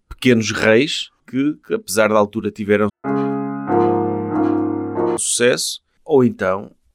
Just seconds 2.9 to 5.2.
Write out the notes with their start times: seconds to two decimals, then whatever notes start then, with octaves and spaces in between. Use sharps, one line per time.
3.04 C#3 G#3 C#4 G#4
3.67 G#2 F3 A#3
4.31 G#2 D#3 A#3 C#4 F4
4.95 F3 A#3 D#4 F#4